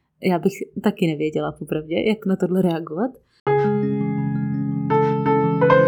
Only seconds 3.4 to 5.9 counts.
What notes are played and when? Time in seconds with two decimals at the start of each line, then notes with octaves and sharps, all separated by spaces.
3.47 C#3 G#4
3.64 G#3
3.83 C#4
4.01 E3
4.18 C#3
4.36 G#3
4.54 C#4
4.72 E3
4.90 C#3 A4
5.08 G#3
5.26 C#4 A4
5.44 E3
5.61 C#3 B4
5.70 C5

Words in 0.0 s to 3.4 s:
já bych taky nevěděla popravdě, jak na tohle reagovat.